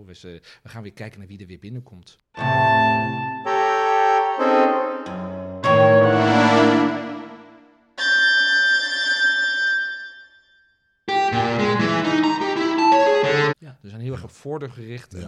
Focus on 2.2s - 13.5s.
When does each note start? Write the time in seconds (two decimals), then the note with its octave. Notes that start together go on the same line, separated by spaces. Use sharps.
2.37 E2 A2 C3 A5
3.46 G4 A4 C#5 G5 A#5
4.39 C4 C#4 D#4 G#4 A4 C5
5.06 F#2
5.64 A2 D#3 E3 C#5
6.05 A#3 D4 E4 F#5
7.98 G6 A6
11.09 G4
11.32 A#2
11.59 G#3
11.80 E3
12.04 D#4
12.24 A#5
12.41 G4
12.56 E4
12.79 A5
12.92 C#5
13.06 G#4
13.24 D3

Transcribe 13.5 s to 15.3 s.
Ja. Dus we zijn heel erg op voordeur gericht en Ja.